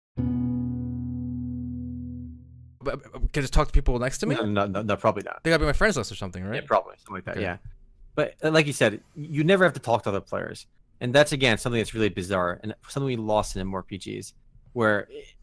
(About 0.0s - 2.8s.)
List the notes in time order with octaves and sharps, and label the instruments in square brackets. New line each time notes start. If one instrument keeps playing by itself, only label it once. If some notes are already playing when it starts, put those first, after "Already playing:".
[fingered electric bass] E2 B2 B3 C#4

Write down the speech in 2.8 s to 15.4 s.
Can I just talk to people next to me? no, no, no, no, probably not. They gotta be my friends list or something, right? Yeah, probably something like that. Okay. Yeah, but uh, like you said, you never have to talk to other players, and that's again something that's really bizarre and something we lost in MMORPGs, where